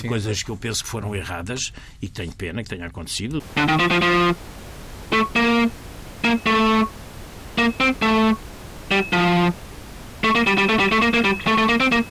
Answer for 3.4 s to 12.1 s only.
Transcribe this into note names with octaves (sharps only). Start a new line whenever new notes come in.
D3
D#3
F3
F3
F3
A3
A#3
A#3
A3
A#3
C4
A3
G3
F3
A3
A#3
G3
G3
A3
G3
A3
A#3
A#3
G3
A3
A3
A#3
C4
A#3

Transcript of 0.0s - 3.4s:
de coisas que eu penso que foram erradas e que tenho pena que tenha acontecido.